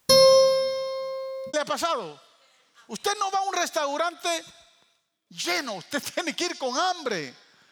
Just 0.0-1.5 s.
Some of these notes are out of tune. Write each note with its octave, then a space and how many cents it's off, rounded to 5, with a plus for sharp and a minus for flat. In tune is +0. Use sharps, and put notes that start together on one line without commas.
C5 +25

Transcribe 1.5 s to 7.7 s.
¿Le ha pasado? Usted no va a un restaurante lleno, usted tiene que ir con hambre.